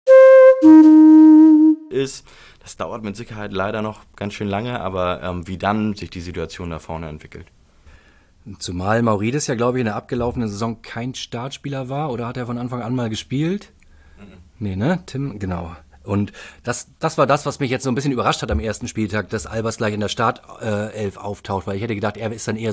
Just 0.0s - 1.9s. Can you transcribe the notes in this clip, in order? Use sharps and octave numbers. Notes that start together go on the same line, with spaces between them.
C5
D#4
D#4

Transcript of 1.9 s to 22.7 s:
ist. Das dauert mit Sicherheit leider noch ganz schön lange, aber ähm, wie dann sich die Situation da vorne entwickelt. Zumal Maurides ja, glaube ich, in der abgelaufenen Saison kein Startspieler war oder hat er von Anfang an mal gespielt? Mhm. Nee, ne? Tim, genau. Und das, das war das, was mich jetzt so ein bisschen überrascht hat am ersten Spieltag, dass Albers gleich in der Startelf auftaucht, weil ich hätte gedacht, er ist dann eher